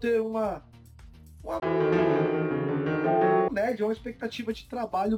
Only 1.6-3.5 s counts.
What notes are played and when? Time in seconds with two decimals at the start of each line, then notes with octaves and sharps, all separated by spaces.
1.62 E3 F#4 A4 C5
1.80 D#3
1.92 F3
1.98 E3
2.10 D3
2.16 D#3
2.33 D#3
2.51 C#3
2.69 D3
2.86 D#3
3.04 F3 A4 C5 E5 G5
3.21 F#3